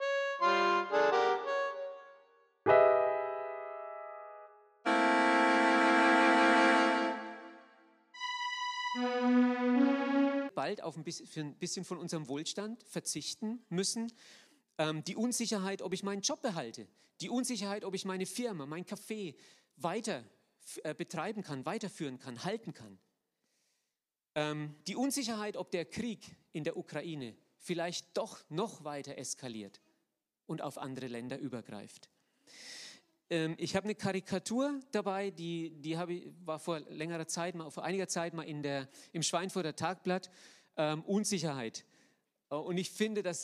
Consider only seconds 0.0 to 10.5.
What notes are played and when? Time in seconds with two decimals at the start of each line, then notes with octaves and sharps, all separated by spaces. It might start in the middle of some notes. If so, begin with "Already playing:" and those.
0.01 C#5
0.41 G3 F4 C6
0.92 D4 G#4 A4
1.12 G4 A#4 F#5
1.45 C#5
2.66 G4 G#4 B4 D#5 E5
4.86 A3 A#3 C4 E4
8.13 B5
8.93 B3
9.74 C#4